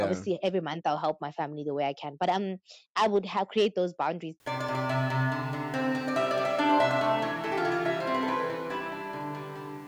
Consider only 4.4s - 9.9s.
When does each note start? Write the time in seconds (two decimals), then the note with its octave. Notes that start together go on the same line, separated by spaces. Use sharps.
4.46 C3 D5
4.60 D5
4.68 C3
4.75 D5
4.89 C3 E5
5.10 C3
5.32 D3
5.53 D3
5.74 C4
5.95 C4
6.08 D5
6.16 G3 E5
6.31 D5
6.37 G3
6.45 E5
6.58 D4 D5
6.69 C5
6.80 C3 E5
6.91 E5
7.01 A3
7.22 E3
7.44 E3 A4
7.52 G4
7.57 F4
7.65 E3
7.72 F4
7.85 G3 E5
8.00 C5
8.07 C4
8.14 B4
8.23 A4
8.28 E3 B4
8.50 E3
8.70 G3 E4
8.92 D4
9.13 D3
9.35 G3
9.55 D3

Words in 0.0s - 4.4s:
obviously every month I'll help my family the way I can. But um I would have create those boundaries.